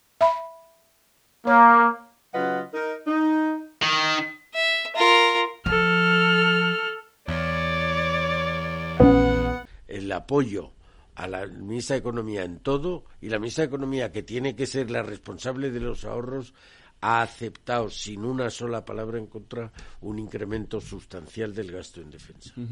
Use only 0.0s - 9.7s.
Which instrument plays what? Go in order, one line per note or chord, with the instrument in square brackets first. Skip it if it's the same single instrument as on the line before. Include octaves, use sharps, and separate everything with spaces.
[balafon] E5 B5
[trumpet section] A#3 [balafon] C#5
[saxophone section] C#3 F#3 F4 B4 D#5 F#5
D#4 A#4
D#4
[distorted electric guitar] D#3
[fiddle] E5
F4 A#4
[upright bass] F3 [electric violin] A4 F6
[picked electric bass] E2 [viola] C#5 D5
[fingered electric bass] A#1 D3 C#4 [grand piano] B3 [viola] F#5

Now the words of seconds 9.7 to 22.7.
el apoyo a la ministra de Economía en todo y la ministra de Economía, que tiene que ser la responsable de los ahorros, ha aceptado sin una sola palabra en contra un incremento sustancial del gasto en defensa.